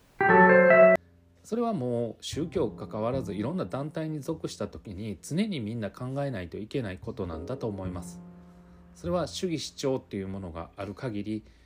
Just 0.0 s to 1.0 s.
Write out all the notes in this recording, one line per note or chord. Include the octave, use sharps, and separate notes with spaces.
G4
F#3 A4
C5
F#3 E5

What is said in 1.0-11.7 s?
それはもう宗教関わらずいろんな団体に属した時に常にみんな考えないといけないことなんだと思います。それは主義主張っていうものがある限り